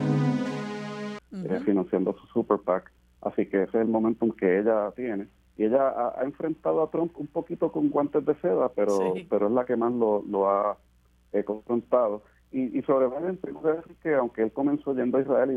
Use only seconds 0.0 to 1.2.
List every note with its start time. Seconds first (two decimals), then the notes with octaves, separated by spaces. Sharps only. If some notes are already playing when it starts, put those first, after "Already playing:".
Already playing: D3 G#3 B3 C4 D#4
0.45 G#3